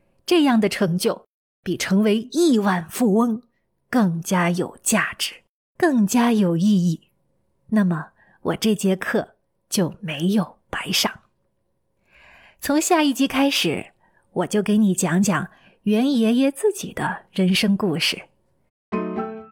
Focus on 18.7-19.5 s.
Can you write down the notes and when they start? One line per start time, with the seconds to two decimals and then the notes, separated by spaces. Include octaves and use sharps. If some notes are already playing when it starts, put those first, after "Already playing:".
18.92 F#3 A3 D#4 C6 D#7
19.16 A3 G5 E6